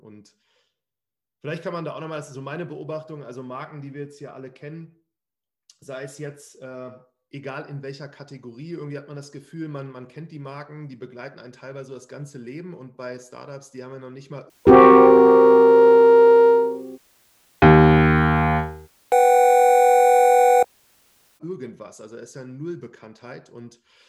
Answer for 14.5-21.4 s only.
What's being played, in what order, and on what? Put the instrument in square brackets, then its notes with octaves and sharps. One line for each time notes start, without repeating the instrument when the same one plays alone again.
[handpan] C4 F#4 G4 [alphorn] A#4
[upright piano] D#2
[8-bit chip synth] B4 F#5 G5